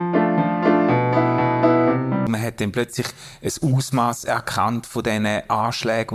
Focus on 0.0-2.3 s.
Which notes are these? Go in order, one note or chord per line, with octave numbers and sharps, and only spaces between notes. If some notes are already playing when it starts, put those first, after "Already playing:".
Already playing: F3
A3 D4 F4
F3
A3 D4 F4
B2
B3 E4
B2
B3 E4
C3
G3